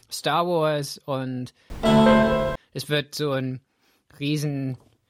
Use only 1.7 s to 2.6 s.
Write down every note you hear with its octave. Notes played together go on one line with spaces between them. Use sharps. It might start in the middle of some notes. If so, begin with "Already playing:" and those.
D2 D3 A3 E4 E5
C5